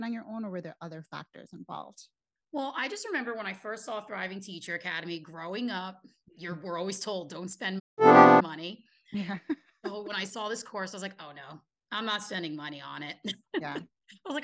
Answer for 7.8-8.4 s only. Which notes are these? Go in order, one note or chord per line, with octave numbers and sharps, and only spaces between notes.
C3 F3 B3 D4 A4
G4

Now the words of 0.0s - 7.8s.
on your own or were there other factors involved? Well, I just remember when I first saw Thriving Teacher Academy growing up, you're we're always told don't spend